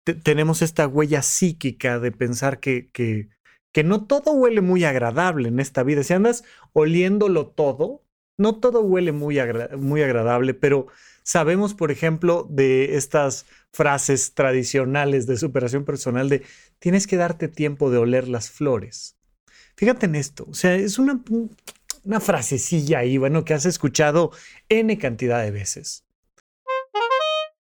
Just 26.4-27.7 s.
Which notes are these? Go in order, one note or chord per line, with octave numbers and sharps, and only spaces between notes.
C5
G#4
A#4
C5
D#5